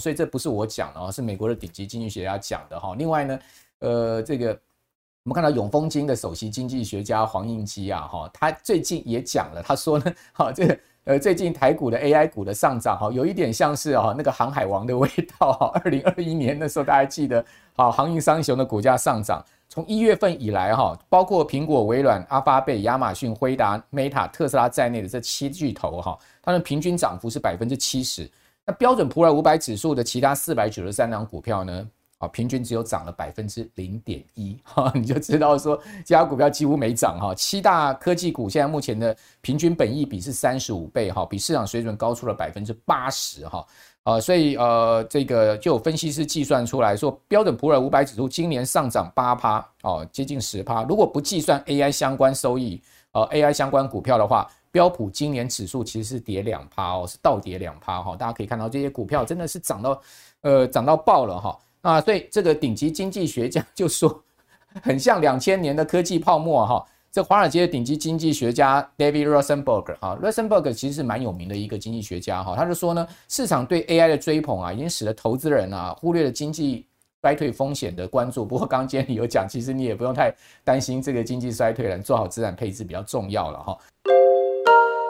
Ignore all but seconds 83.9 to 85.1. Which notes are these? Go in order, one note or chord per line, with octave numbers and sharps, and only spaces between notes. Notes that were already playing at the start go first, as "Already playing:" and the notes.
G4 C5 F5
A#4 D#5 A#5 F6